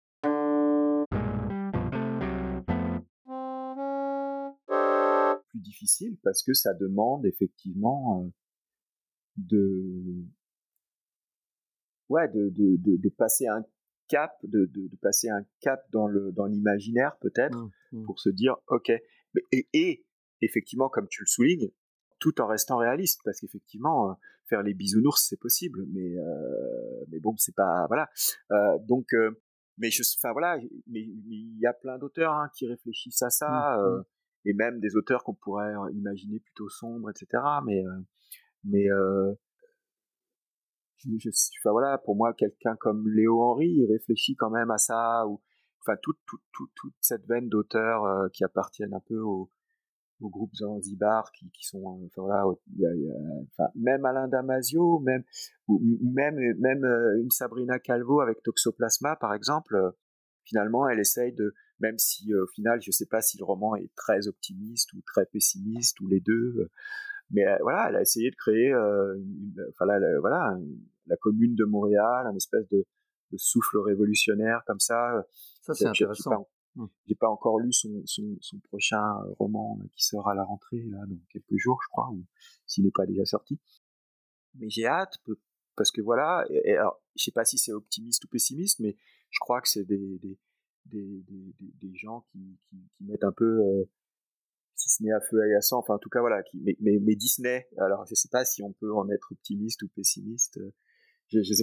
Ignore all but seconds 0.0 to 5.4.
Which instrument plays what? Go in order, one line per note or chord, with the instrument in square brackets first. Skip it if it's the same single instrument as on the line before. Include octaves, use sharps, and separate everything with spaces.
[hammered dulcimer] D3
[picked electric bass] B1 G2 A#2 G#3
G3
C2 G2 B2 F3
C3 A3
C2 C3 F#3
F2 F3 A3 B3
[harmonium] C4
C#4
D4 G4 A4 C5 C#5 D#5